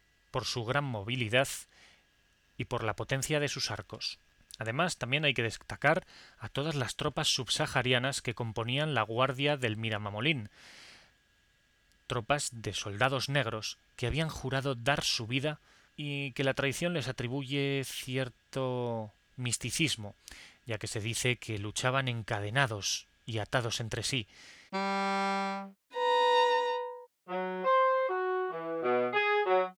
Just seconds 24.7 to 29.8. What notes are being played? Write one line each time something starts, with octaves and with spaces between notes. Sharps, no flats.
G3
B4 A#5
F#3
C5
F#4
E3
B2
G#4
F#3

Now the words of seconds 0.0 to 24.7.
por su gran movilidad y por la potencia de sus arcos. Además, también hay que destacar a todas las tropas subsaharianas que componían la guardia del Miramamolín, tropas de soldados negros que habían jurado dar su vida y que la tradición les atribuye cierto misticismo, ya que se dice que luchaban encadenados y atados entre sí,